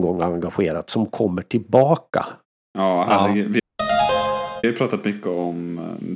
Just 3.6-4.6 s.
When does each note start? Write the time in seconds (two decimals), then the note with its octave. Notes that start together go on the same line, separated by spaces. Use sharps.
3.80 D#5
3.89 F5
3.99 G#5
4.09 C5